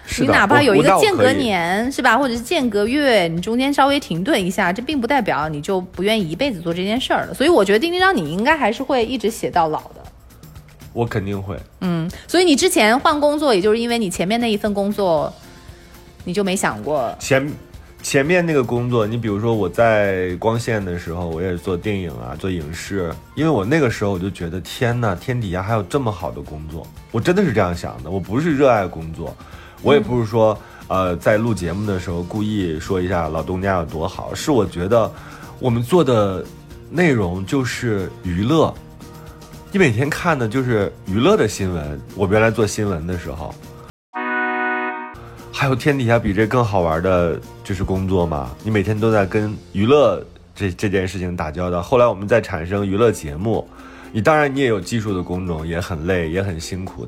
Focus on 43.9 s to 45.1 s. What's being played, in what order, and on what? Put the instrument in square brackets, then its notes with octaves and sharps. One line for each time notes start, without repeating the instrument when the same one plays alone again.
[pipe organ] B3 D#4 F#4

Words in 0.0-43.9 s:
你哪怕有一个间隔年，是吧？或者是间隔月，你中间稍微停顿一下，这并不代表你就不愿意一辈子做这件事儿了。所以我觉得丁丁张你应该还是会一直写到老的。我肯定会。嗯，所以你之前换工作，也就是因为你前面那一份工作，你就没想过，前前面那个工作，你比如说我在光线的时候，我也是做电影啊，做影视，因为我那个时候我就觉得天呐，天底下还有这么好的工作，我真的是这样想的。我不是热爱工作，我也不是说、呃在录节目的时候故意说一下老东家有多好，是我觉得我们做的内容就是娱乐。你每天看的就是娱乐的新闻。我原来做新闻的时候，